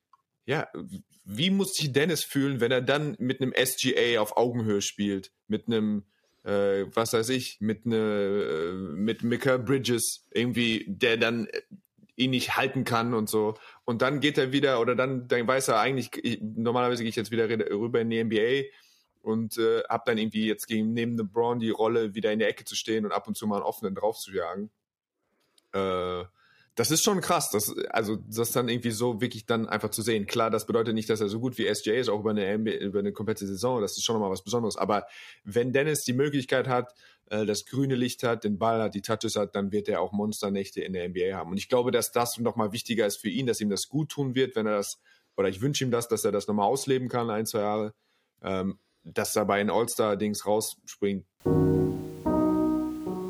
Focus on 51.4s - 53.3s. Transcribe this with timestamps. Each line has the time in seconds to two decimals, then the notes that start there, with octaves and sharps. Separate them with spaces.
51.45 G#1 F#2 D#3 F#3 F#4
52.25 B1 B2 F#3 D#4
53.06 F#3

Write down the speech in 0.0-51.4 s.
ja, wie muss sich Dennis fühlen, wenn er dann mit einem SGA auf Augenhöhe spielt, mit einem äh, was weiß ich, mit ne, äh, mit Mika Bridges irgendwie, der dann ihn nicht halten kann und so. Und dann geht er wieder, oder dann, dann weiß er eigentlich, ich, normalerweise gehe ich jetzt wieder rüber in die NBA und äh, hab dann irgendwie jetzt gegen neben LeBron die Rolle, wieder in der Ecke zu stehen und ab und zu mal einen offenen drauf zu jagen. Äh, das ist schon krass, das, also das dann irgendwie so wirklich dann einfach zu sehen. Klar, das bedeutet nicht, dass er so gut wie SJ ist, auch über eine, über eine komplette Saison, das ist schon nochmal was Besonderes. Aber wenn Dennis die Möglichkeit hat, äh, das grüne Licht hat, den Ball hat, die Touches hat, dann wird er auch Monsternächte in der NBA haben. Und ich glaube, dass das nochmal wichtiger ist für ihn, dass ihm das gut tun wird, wenn er das, oder ich wünsche ihm das, dass er das nochmal ausleben kann, ein, zwei Jahre. Ähm, dass da bei ein All-Star-Dings rausspringt,